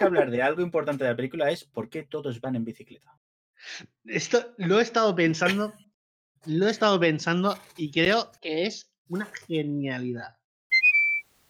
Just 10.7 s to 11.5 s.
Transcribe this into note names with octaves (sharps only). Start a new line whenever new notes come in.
C7
D#7
D7